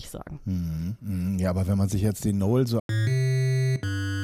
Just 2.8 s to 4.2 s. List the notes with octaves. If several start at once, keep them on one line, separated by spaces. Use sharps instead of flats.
A2
C3
G2